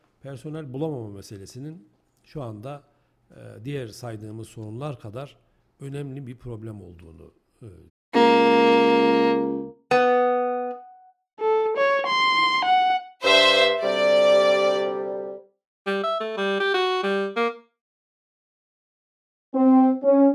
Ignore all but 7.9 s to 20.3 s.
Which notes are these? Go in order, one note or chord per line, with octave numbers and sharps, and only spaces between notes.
C#2 A#3
B3
A4
C#5
C6
F#5
G2 C5 E5
D2 C3 G3 D5
G3
E5
A3
G3
G4
F#4
G3
A#3
C4
C#4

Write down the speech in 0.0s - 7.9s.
personel bulamama meselesinin şu anda e, diğer saydığımız sorunlar kadar önemli bir problem olduğunu e,